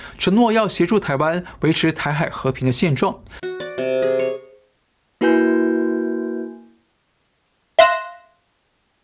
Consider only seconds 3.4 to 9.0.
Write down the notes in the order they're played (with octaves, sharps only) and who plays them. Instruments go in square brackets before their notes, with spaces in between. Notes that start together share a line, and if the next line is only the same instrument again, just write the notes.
[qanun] F#4
D5
C3
G#4
C#5
[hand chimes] A#3 E4 F#4 B4 G#5 G6
[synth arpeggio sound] E5 F5 C6 F#6 A#6 E7